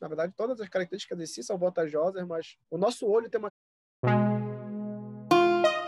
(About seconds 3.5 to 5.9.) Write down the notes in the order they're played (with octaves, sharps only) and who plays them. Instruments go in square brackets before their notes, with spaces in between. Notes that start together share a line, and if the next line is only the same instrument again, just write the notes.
[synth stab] B2 G#3
[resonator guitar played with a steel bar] F4
[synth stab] D#5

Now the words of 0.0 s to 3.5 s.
Na verdade, todas as características em si são vantajosas, mas o nosso olho tem uma